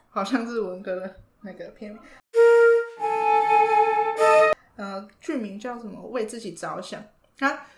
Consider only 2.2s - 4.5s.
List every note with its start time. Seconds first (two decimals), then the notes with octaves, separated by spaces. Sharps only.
2.34 A#4
3.00 A4 G#5
4.18 A4 D#5